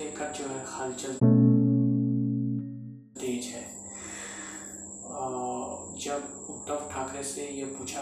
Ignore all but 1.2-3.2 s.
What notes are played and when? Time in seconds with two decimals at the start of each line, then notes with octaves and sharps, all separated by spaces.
1.21 B2 A3 C#4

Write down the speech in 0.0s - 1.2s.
लेकर जो है हलचल